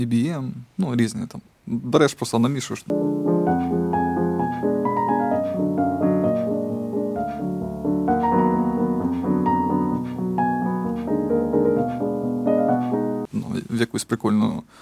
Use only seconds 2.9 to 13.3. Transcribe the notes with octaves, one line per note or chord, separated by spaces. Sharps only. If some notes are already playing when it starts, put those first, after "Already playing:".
Already playing: D3 F3 G#3 D4
D3
F3 G#3 D4
F2 F#5
F3 G#3
F2 G#5
F3 G#3
B2 G#5
G#3 B3 D4
B2 B5
A#5
G#3 B3 D4 G#5
F5
F#2 D#5
D3 F#3
F#2 F5
D3 F#3 D#5
A#2 D#5
G#3 D4
A#2
G#3 D4
D2 F5
D3 F#3
D2
D3 F#3
D#2 F#5
A#5
D#3 F#3 B3
A#5
D#2
D#3 F#3 B3
F2
D3 F#3 B3
F2 A#5
D3 F#3 B3
B2
F#3 B3
B2 G#5
F#3 B3
D#2
D3 G#3 D#4
D#2 A#4
A#4
D3 G#3 D#4 A#4
A#4
B2 F5
G#3 B3 D4
B2
G#3 B3 D4 D#5
F5
B2 F#5
G#3 D#4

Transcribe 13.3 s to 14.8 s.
ну, в якусь прикольну